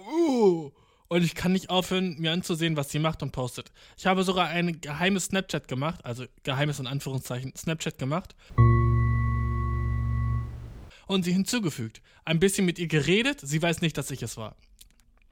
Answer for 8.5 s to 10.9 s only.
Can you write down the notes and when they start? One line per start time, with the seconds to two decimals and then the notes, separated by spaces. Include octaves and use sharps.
8.58 C#2 A#2 C#6 B6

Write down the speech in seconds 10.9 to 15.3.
und sie hinzugefügt. Ein bisschen mit ihr geredet, sie weiß nicht, dass ich es war.